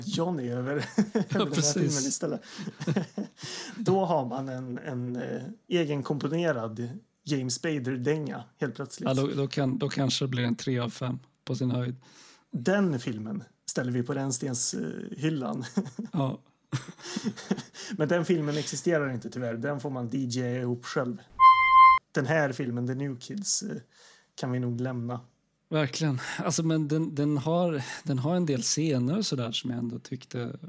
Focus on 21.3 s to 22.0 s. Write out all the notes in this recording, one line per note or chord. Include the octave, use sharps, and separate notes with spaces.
C6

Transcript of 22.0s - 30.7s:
Den här filmen, The New Kids, eh, kan vi nog lämna. Verkligen. Alltså, men den, den, har, den har en del scener och sådär som jag ändå tyckte